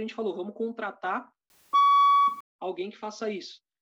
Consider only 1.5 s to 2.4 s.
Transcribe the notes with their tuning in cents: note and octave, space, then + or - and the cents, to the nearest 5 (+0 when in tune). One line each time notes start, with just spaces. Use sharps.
C#6 +35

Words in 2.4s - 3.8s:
alguém que faça isso.